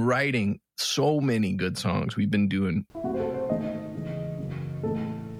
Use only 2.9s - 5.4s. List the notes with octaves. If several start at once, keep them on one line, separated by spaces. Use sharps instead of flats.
E4
C3 F#3 A3 F#4
C5
A4
C5
G#2 D#3 A3 D#5
E2 C#3 E3 G#3
F#2 C#3 E3
A2 E3 A3 A4